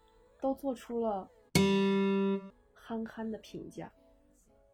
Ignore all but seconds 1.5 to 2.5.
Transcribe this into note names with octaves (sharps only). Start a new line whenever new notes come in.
G3